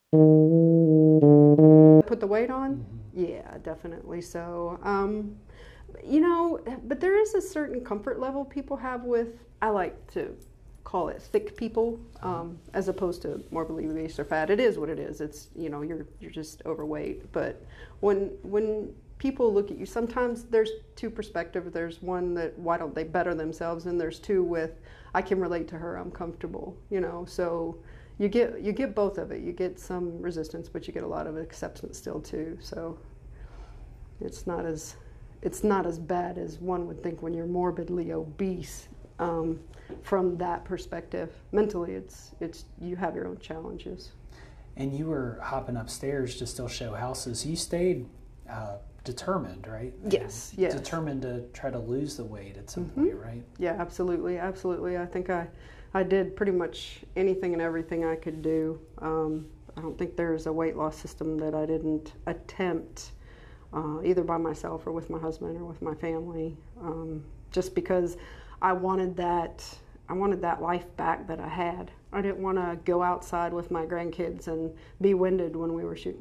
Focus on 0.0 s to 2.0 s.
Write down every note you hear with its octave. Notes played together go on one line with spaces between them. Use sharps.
D#3
E3
D#3
D3
D#3